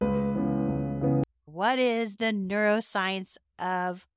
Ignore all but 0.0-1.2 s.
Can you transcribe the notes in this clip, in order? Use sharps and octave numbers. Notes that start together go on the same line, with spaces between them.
C#2 B4
C#3 E3 B3
C#2
C#3 E3 B3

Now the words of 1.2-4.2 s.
What is the neuroscience of